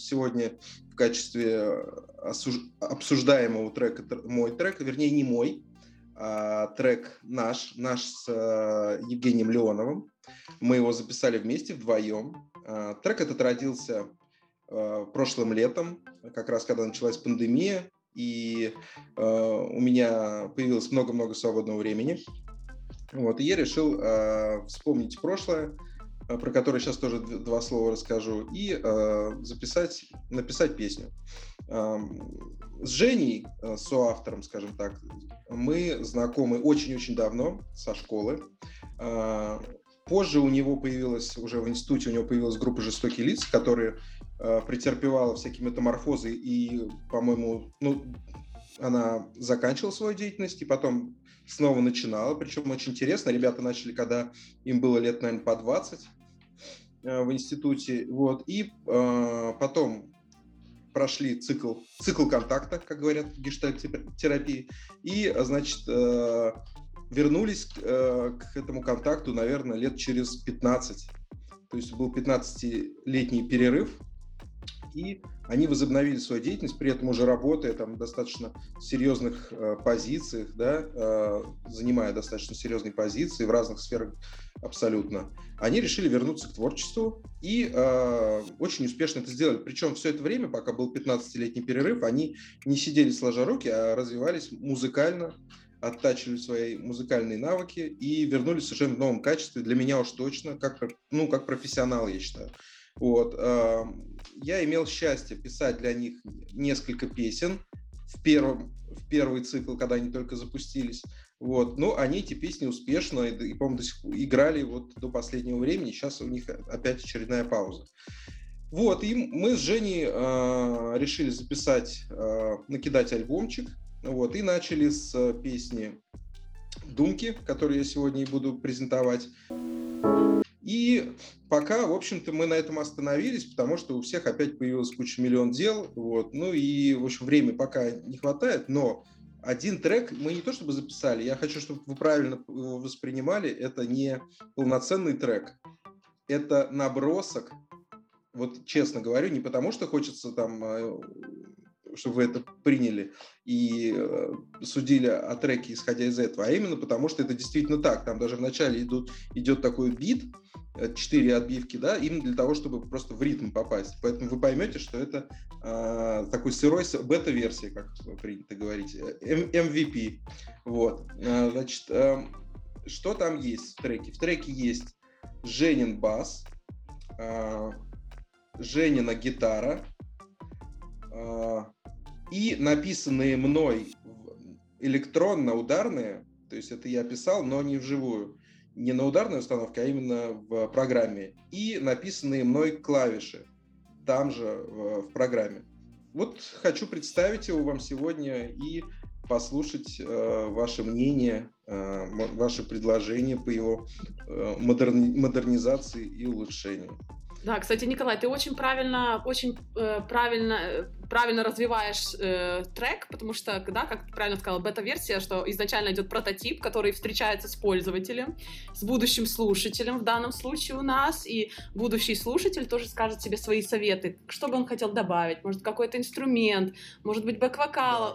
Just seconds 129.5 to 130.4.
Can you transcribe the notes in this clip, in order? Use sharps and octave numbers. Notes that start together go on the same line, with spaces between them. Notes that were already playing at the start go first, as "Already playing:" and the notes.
Already playing: B3 E4 C#5
G#3 C#4 E4 A4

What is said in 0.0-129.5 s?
сегодня в качестве обсуждаемого трека мой трек, вернее не мой, а, трек наш, наш с а, Евгением Леоновым. Мы его записали вместе, вдвоем. А, трек этот родился а, прошлым летом, как раз когда началась пандемия, и а, у меня появилось много-много свободного времени. Вот, и я решил а, вспомнить прошлое, а, про которое сейчас тоже два слова расскажу, и э, записать, написать песню. С Женей, э, соавтором, скажем так, мы знакомы очень-очень давно, со школы. А, позже у него появилась, уже в институте у него появилась группа «Жестокие лица», которая э, претерпевала всякие метаморфозы и, по-моему, ну, она заканчивала свою деятельность и потом снова начинала. Причем очень интересно, ребята начали, когда им было лет, наверное, по 20 э, в институте. Вот. И э, потом прошли цикл, цикл контакта, как говорят гештальт-терапии, и, значит, э, вернулись э, к этому контакту, наверное, лет через 15. То есть был 15-летний перерыв, и они возобновили свою деятельность, при этом уже работая там достаточно серьезных э, позициях, да, э, занимая достаточно серьезные позиции в разных сферах абсолютно. Они решили вернуться к творчеству и э, очень успешно это сделали. Причем все это время, пока был 15-летний перерыв, они не сидели сложа руки, а развивались музыкально, оттачивали свои музыкальные навыки и вернулись совершенно в новом качестве. Для меня уж точно, как, ну, как профессионал, я считаю. Вот. Я имел счастье писать для них несколько песен в, первом, в первый цикл, когда они только запустились. Вот. Но они эти песни успешно, и, по-моему, до сих пор играли вот до последнего времени. Сейчас у них опять очередная пауза. Вот, и мы с Женей э, решили записать, э, накидать альбомчик, вот, и начали с песни «Думки», которую я сегодня и буду презентовать.